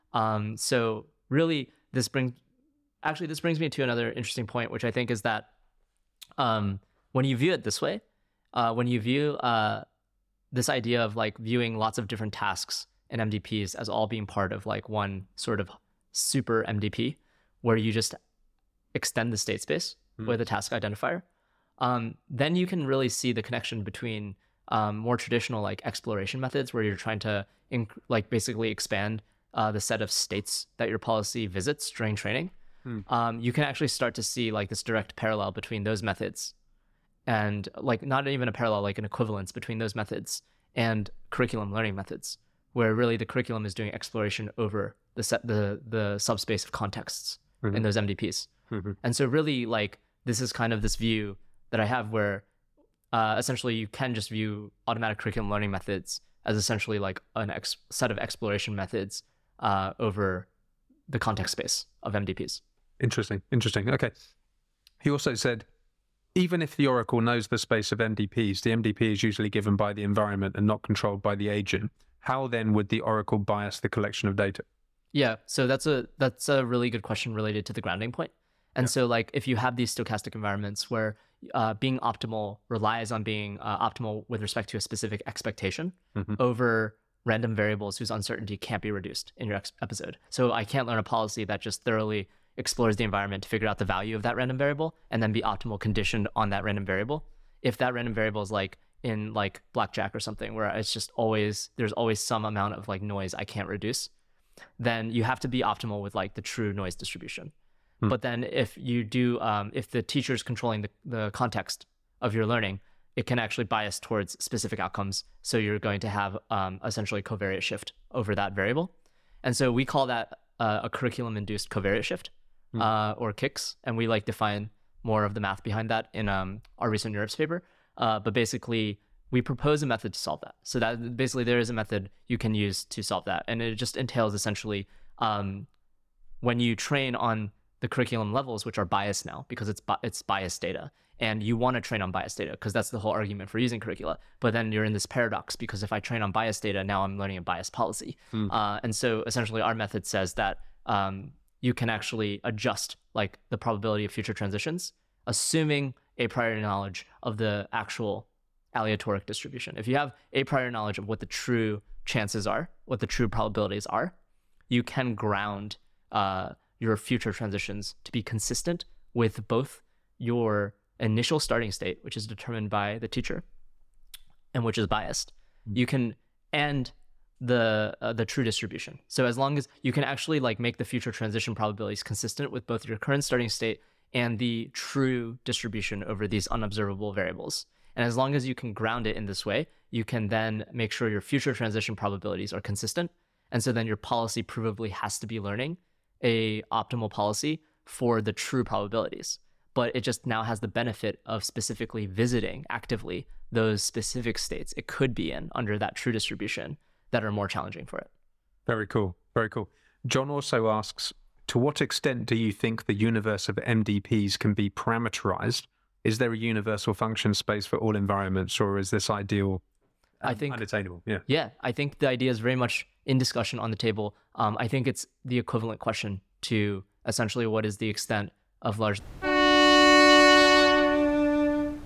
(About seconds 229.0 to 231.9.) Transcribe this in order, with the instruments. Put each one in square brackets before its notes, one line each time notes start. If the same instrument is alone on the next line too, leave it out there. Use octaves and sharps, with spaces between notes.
[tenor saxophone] D4 [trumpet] F#4